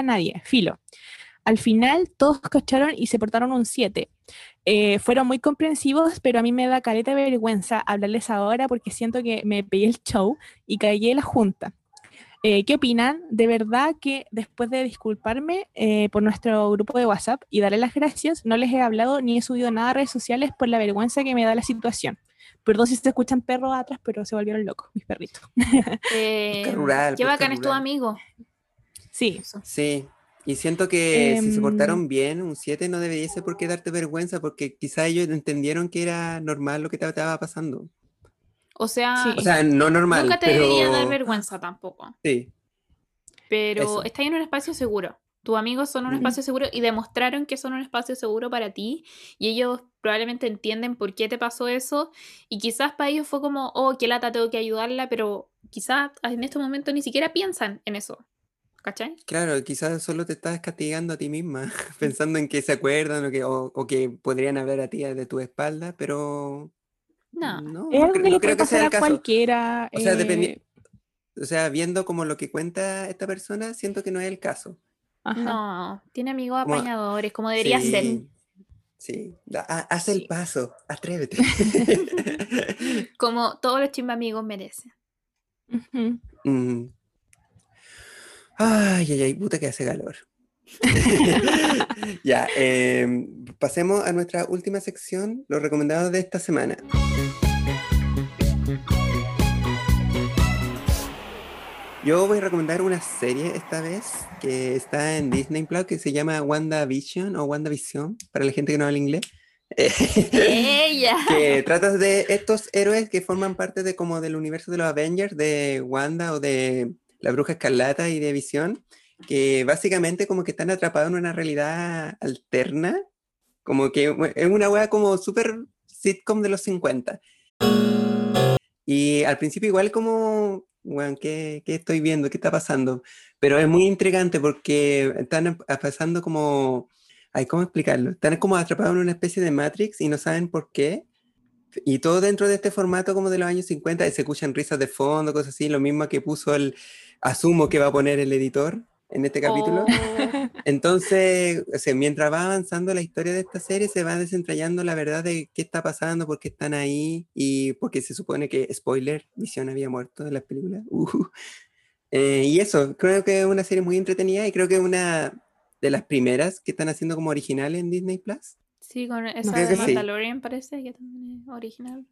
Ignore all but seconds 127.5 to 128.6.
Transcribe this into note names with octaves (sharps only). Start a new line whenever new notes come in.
A#2 G#3 C#4 F#4 A#4
C3 F#3 C#4 F4 A#4